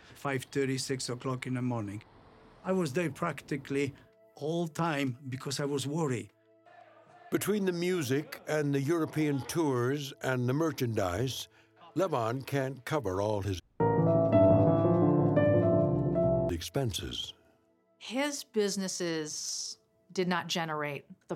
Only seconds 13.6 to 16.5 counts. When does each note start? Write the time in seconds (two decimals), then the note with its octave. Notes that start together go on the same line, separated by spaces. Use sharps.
13.80 A1 A#4
13.98 E3
14.06 E5
14.15 A1
14.32 G2 E5
14.50 A1
14.67 E3
14.84 F3
15.02 D3
15.19 A1
15.36 G2 D5
15.54 F3
15.62 E5
15.71 D3
15.88 C2
16.06 F3
16.15 E5
16.23 C2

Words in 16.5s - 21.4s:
expenses. His businesses did not generate the